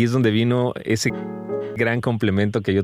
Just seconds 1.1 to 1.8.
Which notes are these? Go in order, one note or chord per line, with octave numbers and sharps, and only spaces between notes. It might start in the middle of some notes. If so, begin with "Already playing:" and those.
Already playing: A2 F#3 A3 G#4
A2 G#3 C#4 G#4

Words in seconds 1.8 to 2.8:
gran complemento que yo